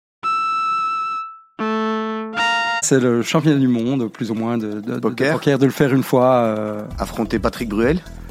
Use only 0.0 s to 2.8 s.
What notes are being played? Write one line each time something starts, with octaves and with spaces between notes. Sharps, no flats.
E6
A3
F5 A#5